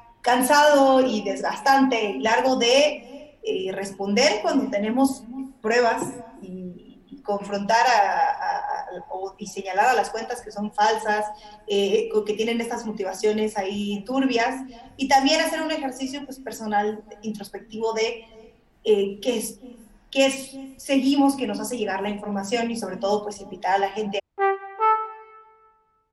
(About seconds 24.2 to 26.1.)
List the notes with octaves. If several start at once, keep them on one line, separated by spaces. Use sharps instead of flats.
G4
A4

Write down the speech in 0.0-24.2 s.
cansado y desgastante y largo, de eh, responder cuando tenemos pruebas y, confrontar a, a, o, y señalar a las cuentas que son falsas, eh, que tienen estas motivaciones ahí turbias, y también hacer un ejercicio pues, personal, introspectivo de eh, qué es que seguimos, que nos hace llegar la información y sobre todo pues invitar a la gente